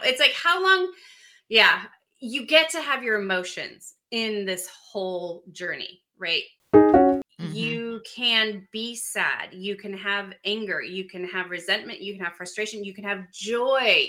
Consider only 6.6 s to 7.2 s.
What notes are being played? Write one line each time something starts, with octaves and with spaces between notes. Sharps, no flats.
D#4 G#4
C#4 F#4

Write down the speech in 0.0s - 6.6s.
It's like, how long? Yeah, you get to have your emotions in this whole journey, right?